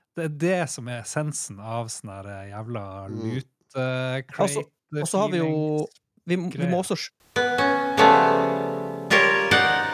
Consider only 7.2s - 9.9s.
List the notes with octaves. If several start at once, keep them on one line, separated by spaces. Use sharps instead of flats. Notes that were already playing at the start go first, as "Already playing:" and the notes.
B3
C#4
C#3 F3 G3 A3 B3
G3 F4 G4 A#4 C#5
D#4 C5 D5 F#5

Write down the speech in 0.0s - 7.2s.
det er det som er essensen av sånn eh, jævla Mm. lute-crate. Og så har vi jo vi, vi, må også,